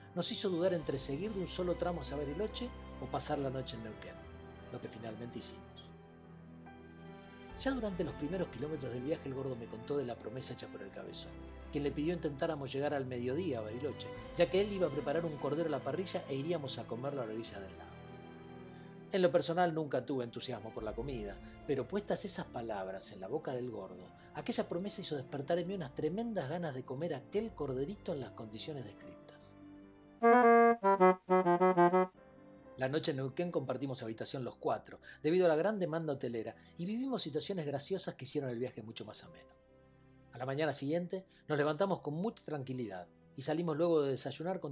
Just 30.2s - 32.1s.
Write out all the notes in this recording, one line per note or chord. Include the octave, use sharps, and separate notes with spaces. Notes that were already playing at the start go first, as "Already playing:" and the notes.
A#3
B3
A#3
G3
F#3
F#3
F3
F#3
F3
F#3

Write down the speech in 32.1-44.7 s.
La noche en Neuquén compartimos habitación los cuatro, debido a la gran demanda hotelera, y vivimos situaciones graciosas que hicieron el viaje mucho más ameno. A la mañana siguiente nos levantamos con mucha tranquilidad y salimos luego de desayunar con